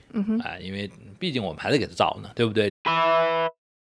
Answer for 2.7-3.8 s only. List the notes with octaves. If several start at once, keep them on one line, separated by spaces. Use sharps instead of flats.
B4 E5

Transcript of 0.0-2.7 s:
嗯哼，啊，因为毕竟我们还得给它造呢，对不对？